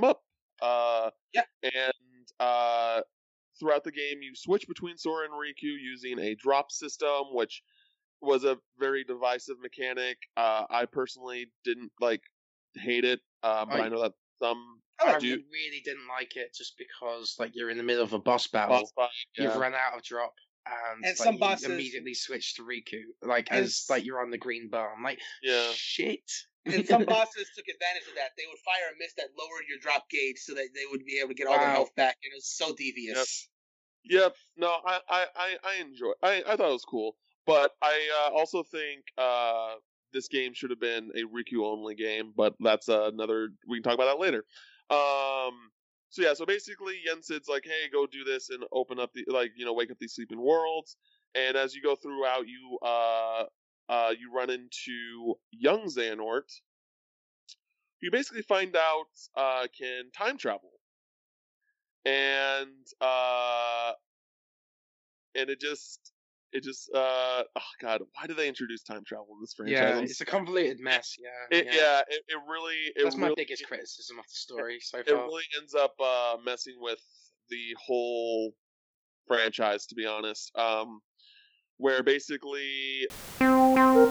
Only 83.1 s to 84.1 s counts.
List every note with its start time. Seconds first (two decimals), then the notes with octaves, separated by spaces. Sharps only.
83.41 C4
83.58 G5
83.76 C4 C6
83.94 A#4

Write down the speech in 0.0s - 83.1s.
up. Uh, Yeah. And uh, throughout the game, you switch between Sora and Riku using a drop system, which was a very divisive mechanic. Uh, I personally didn't like hate it, uh, but I- I know that some I do really didn't like it just because like you're in the middle of a boss battle, boss fight. you've yeah. run out of drop, and, And like, some you bosses- immediately switch to Riku, like And as like you're on the green bar. I'm like, Yeah. shit. And some bosses took advantage of that. They would fire a mist that lowered your drop gauge so that they would be able to get all their health back, and it was so devious. Yep. No, I, I, I, I enjoy. I, I thought it was cool, but I uh, also think uh, this game should have been a Riku only game. But that's uh, another. We can talk about that later. Um. So yeah. So basically, Yensid's like, "Hey, go do this and open up the like, you know, wake up these sleeping worlds." And as you go throughout, you uh, uh, you run into young Xehanort. You basically find out uh, can time travel and uh and it just it just uh oh god why do they introduce time travel in this franchise Yeah, it's a convoluted mess. Yeah, it, yeah, it, it really it That's my really, biggest criticism of the story so it really ends up uh messing with the whole franchise to be honest um where basically